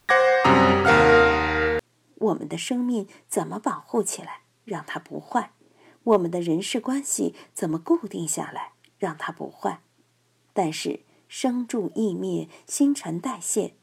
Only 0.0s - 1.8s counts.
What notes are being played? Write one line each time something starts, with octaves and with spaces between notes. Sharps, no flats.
C5 F#5 D6 G#6 A#6
F#2 C3 G3 A#5 D#6
D#2 A#4 F5 F#5 F6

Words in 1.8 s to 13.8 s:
我们的生命怎么保护起来，让它不坏？我们的人事关系怎么固定下来，让它不坏？但是生住异灭，新陈代谢。